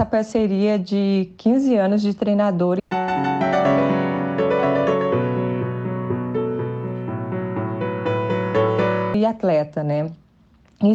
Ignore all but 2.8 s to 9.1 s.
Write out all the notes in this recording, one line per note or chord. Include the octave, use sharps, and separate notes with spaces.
F#3 F#5 A5
F#5 A5
C#3
F#5 A5
F#3 E5 G5
D5 F#5
C#3 C#5 E5
B4
F#3
C#3
F#3 A4 C#5
B4 D5
F#5
C#3 C#5 E5
B4 D5
F#3 A4 C#5
C#5
B2 B4
F#3
B2
F#3
B2
F#3 A4
B2
F#3
A2
F#3
A2
F#3 B4
A2 B4
F#3 B4
A2 A4 C#5
F#3 B4 D5